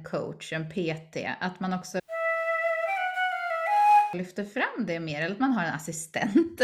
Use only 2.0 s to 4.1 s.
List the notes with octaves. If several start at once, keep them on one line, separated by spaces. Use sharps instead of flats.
E5
G5
F#5
F#5
F5
E5
G#5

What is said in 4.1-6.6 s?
lyfter fram det mer, eller att man har en assistent,